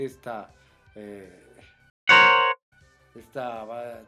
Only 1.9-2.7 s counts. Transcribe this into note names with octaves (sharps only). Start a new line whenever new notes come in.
A#4 C5 C#5 F#5